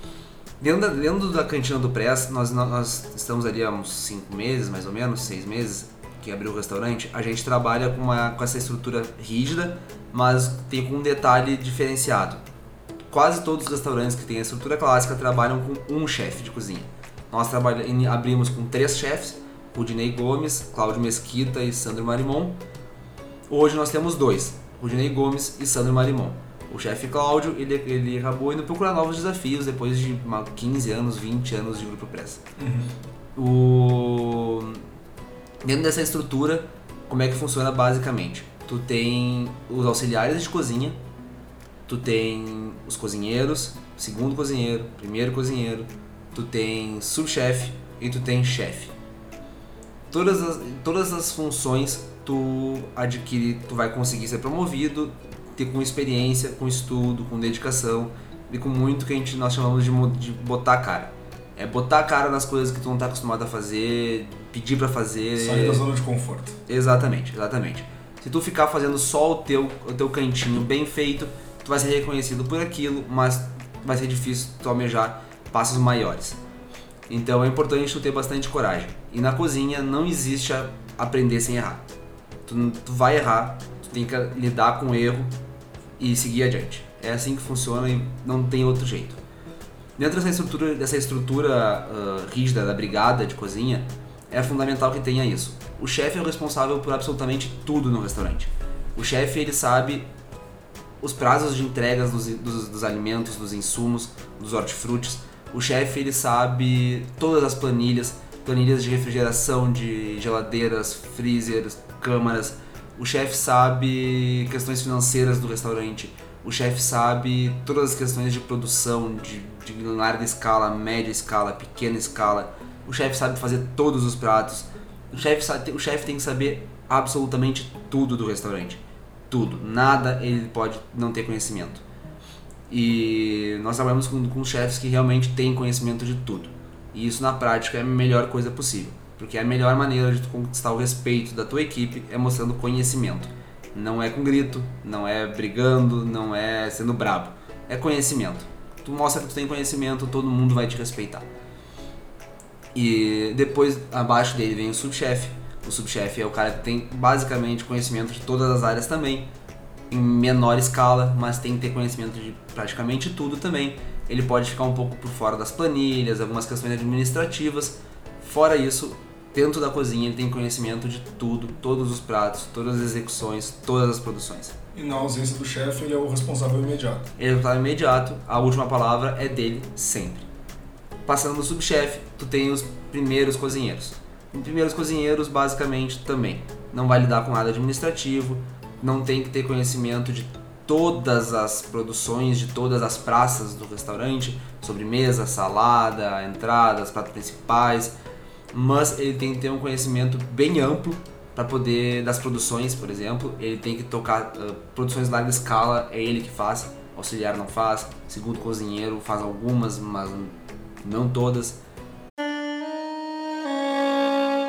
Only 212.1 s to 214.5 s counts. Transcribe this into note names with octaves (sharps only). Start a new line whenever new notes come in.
D4
D#4
C#4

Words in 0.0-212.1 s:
Dentro da, dentro da cantina do Press, nós, nós estamos ali há uns 5 meses, mais ou menos, 6 meses, que abriu o restaurante. A gente trabalha com, uma, com essa estrutura rígida, mas tem com um detalhe diferenciado quase todos os restaurantes que têm a estrutura clássica trabalham com um chefe de cozinha. Nós abrimos com três chefes, Rudinei Gomes, Cláudio Mesquita e Sandro Marimon. Hoje nós temos dois, Rudinei Gomes e Sandro Marimon. O chefe Cláudio, ele, ele acabou indo procurar novos desafios depois de 15 anos, 20 anos de Grupo Pressa. Uhum. O... Dentro dessa estrutura, como é que funciona basicamente? Tu tem os auxiliares de cozinha, tu tem os cozinheiros, segundo cozinheiro, primeiro cozinheiro, tu tem subchefe e tu tem chefe. Todas as, todas as funções tu adquire, tu vai conseguir ser promovido, ter com experiência, com estudo, com dedicação e com muito que a gente nós chamamos de, de botar a cara. É botar a cara nas coisas que tu não está acostumado a fazer, pedir para fazer. Sair da zona de conforto. Exatamente, exatamente. Se tu ficar fazendo só o teu, o teu cantinho bem feito, tu vai ser reconhecido por aquilo, mas vai ser difícil tu almejar passos maiores. Então é importante tu ter bastante coragem. E na cozinha não existe aprender sem errar. Tu, tu vai errar, tu tem que lidar com o erro e seguir adiante. É assim que funciona e não tem outro jeito. Dentro dessa estrutura, dessa estrutura uh, rígida da brigada de cozinha, é fundamental que tenha isso. O chefe é o responsável por absolutamente tudo no restaurante. O chefe ele sabe os prazos de entregas dos, dos, dos alimentos, dos insumos, dos hortifrutis. O chefe ele sabe todas as planilhas, planilhas de refrigeração, de geladeiras, freezers, câmaras. O chefe sabe questões financeiras do restaurante. O chefe sabe todas as questões de produção, de, de larga escala, média escala, pequena escala. O chefe sabe fazer todos os pratos. O chefe o chefe tem que saber absolutamente tudo do restaurante tudo. Nada ele pode não ter conhecimento. E nós trabalhamos com, com chefes que realmente têm conhecimento de tudo. E isso na prática é a melhor coisa possível. Porque a melhor maneira de conquistar o respeito da tua equipe é mostrando conhecimento. Não é com grito, não é brigando, não é sendo brabo. É conhecimento. Tu mostra que tu tem conhecimento, todo mundo vai te respeitar. E depois, abaixo dele vem o subchefe, o subchefe é o cara que tem basicamente conhecimento de todas as áreas também, em menor escala, mas tem que ter conhecimento de praticamente tudo também. Ele pode ficar um pouco por fora das planilhas, algumas questões administrativas. Fora isso, dentro da cozinha ele tem conhecimento de tudo, todos os pratos, todas as execuções, todas as produções. E na ausência do chefe, ele é o responsável imediato. Ele é o responsável imediato, a última palavra é dele sempre. Passando no subchefe, tu tem os primeiros cozinheiros primeiros cozinheiros, basicamente, também. Não vai lidar com nada administrativo, não tem que ter conhecimento de todas as produções de todas as praças do restaurante, sobremesa, salada, entradas, pratos principais, mas ele tem que ter um conhecimento bem amplo para poder das produções, por exemplo, ele tem que tocar uh, produções de larga escala, é ele que faz, auxiliar não faz, segundo cozinheiro faz algumas, mas não todas.